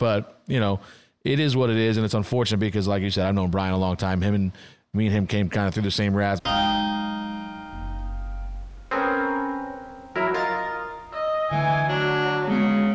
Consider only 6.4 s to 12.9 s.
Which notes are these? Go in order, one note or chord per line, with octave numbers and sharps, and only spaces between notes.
F#3 G#3 D#4 F5 G5
F#1
C4 C#4 G#4 A#4 B4
F#3 E4 A#4
F4 A#4 D#5 A6
D#5 E6
D3 E3 A3 G#5
F#3 D4
C#3 G#3 B3